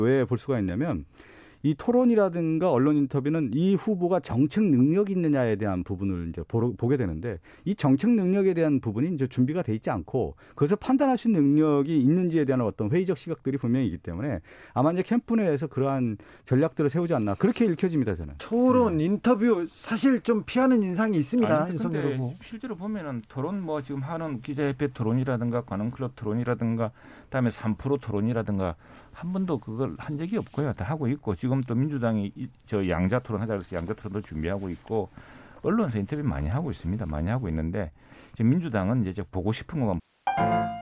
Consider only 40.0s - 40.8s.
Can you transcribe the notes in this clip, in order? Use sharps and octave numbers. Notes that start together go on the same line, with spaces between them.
G5
A1 A2 F3 A3 F5
F5